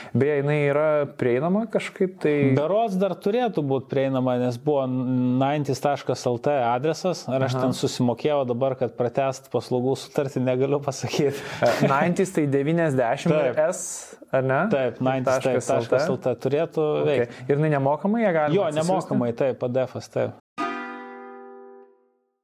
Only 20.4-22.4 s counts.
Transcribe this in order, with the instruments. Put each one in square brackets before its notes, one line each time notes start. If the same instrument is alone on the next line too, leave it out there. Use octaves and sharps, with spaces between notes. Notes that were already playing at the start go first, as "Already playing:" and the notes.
[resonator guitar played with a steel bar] B3 C#4 E4 F4 G4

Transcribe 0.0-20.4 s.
beje, jinai yra prieinama kažkaip tai. Berots dar turėtų būti prieinama, nes buvo 90.lt adresas, ar aš Aha. ten susimokėjau dabar, kad pratest paslaugų sutartį negaliu pasakyti. 90 tai 90 taip. S, ar ne? Taip, 90.lt turėtų okay. veikti. Ir jinai nemokamai ją galima? Jo, nemokamai Nemokamai, taip, PDF-as, taip.